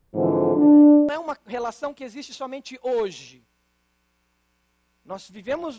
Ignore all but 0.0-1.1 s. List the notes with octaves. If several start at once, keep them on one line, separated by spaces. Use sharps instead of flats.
G#2 D3 E3 F3 C4
D4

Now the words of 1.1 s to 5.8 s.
é uma relação que existe somente hoje. Nós vivemos